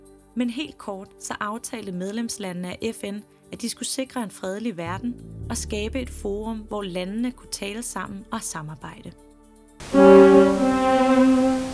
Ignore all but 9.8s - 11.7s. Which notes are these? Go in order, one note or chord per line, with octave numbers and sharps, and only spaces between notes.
G3 C#4
C4